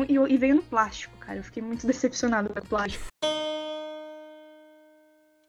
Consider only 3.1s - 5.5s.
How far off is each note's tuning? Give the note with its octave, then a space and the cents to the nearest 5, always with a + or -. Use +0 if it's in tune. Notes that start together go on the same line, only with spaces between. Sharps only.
D#4 -20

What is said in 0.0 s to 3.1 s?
e, e, veio no plástico, cara. Eu fiquei muito decepcionado com o plástico.